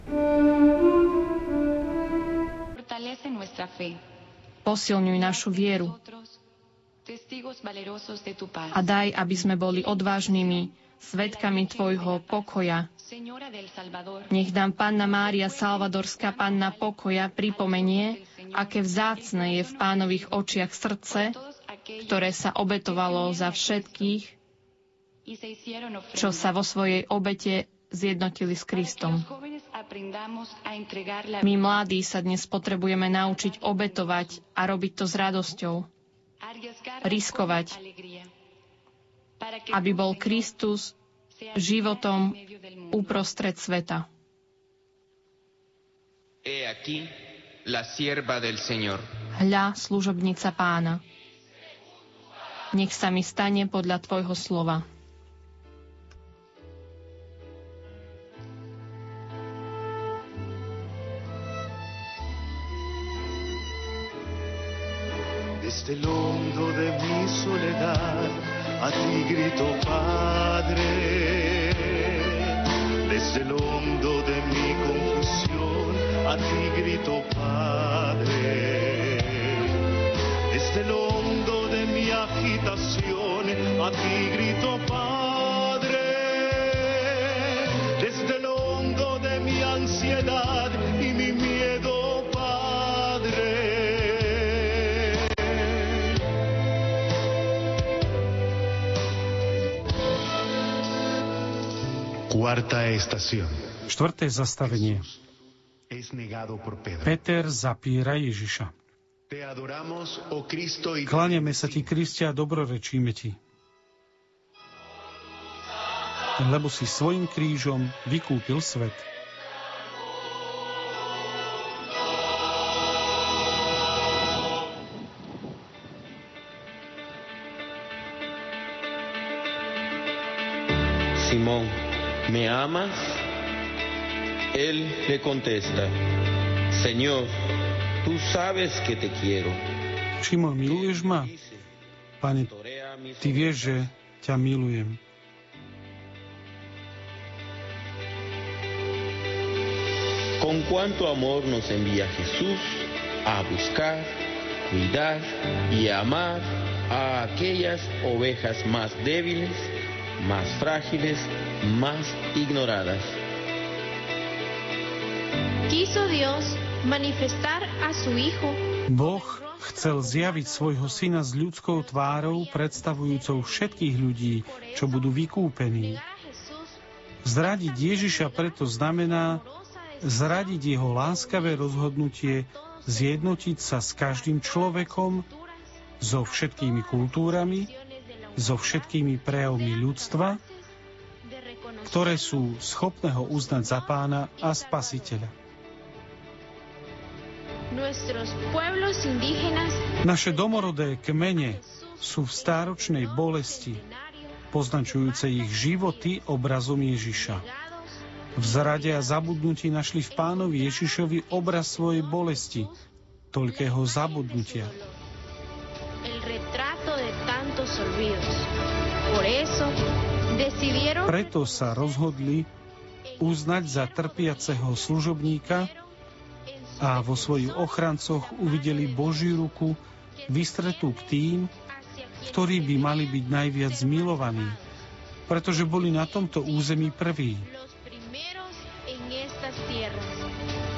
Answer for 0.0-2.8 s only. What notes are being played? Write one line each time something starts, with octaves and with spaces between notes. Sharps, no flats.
D4
F4
E4
D4
E4